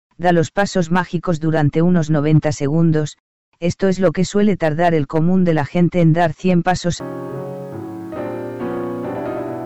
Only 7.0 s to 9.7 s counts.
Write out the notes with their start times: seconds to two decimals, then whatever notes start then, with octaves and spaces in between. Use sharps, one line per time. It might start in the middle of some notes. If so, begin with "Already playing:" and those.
Already playing: C3 F3 C#4 D#4
7.29 C#3 F#3
7.72 A2 F#3
8.12 D#4
8.16 A#2 G3 C4 D4
8.60 A#2 F3 B3 C#4
9.03 B2 G3 C4 D4
9.15 D4 E4
9.25 D#4 F4
9.36 D4 E4
9.47 B2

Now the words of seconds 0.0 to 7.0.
da los pasos mágicos durante unos 90 segundos, esto es lo que suele tardar el común de la gente en dar 100 pasos